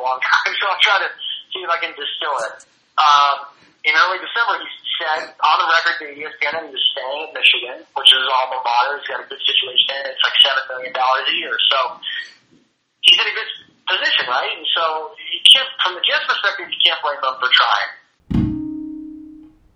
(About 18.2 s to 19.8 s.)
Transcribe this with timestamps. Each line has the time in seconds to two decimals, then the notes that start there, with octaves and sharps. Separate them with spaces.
18.30 C#4 D#4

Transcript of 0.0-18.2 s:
long time, so I'll try to see if I can distill it. Um, in early December, he said on the record to ESPN that he was staying in Michigan, which is his alma mater. He's got a good situation. It's like seven million dollars a year, so he's in a good position, right? And so you can't, from the Jets' perspective, you can't blame them for trying.